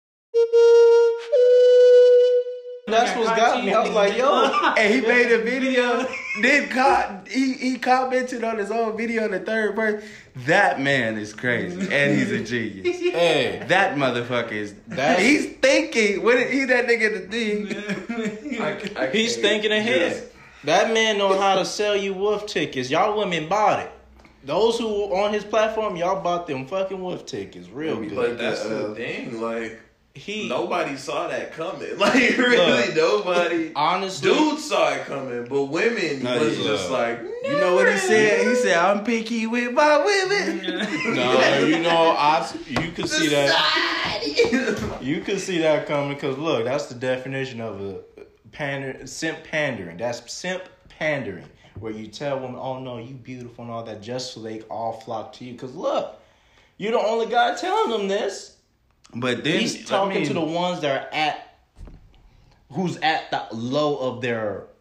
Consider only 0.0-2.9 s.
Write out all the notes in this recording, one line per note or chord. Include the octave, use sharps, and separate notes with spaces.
A#4
A#4
D5
B4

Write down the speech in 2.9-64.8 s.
That's what's got got me. I was like, yo. and he made a video. Then caught he he commented on his own video in the third verse. That man is crazy, and he's a genius. Hey, That motherfucker is. That's- he's thinking. What he that nigga the thing? I, I he's thinking ahead. just- That man know how to sell you wolf tickets. Y'all women bought it. Those who on his platform, y'all bought them fucking wolf tickets. Real good. But that's Uh, the thing, like he nobody saw that coming. Like really, nobody. honestly, Dudes saw it coming, but women No, was yeah. just like, You know what he said? He said, "I'm picky with my women." no, you know, I you could see that. You could see that coming because look, that's the definition of a pander, simp pandering. That's simp pandering, where you tell women, "Oh no, you beautiful and all that," just so they all flock to you. Because look, you're the only guy telling them this. But then He's talking I mean, to the ones that are at, who's at the low of their